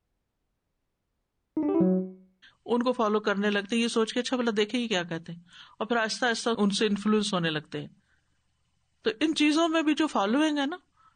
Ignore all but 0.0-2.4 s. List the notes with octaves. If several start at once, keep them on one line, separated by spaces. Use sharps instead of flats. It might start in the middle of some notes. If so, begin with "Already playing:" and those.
D#4
D4
G4
E4
F#3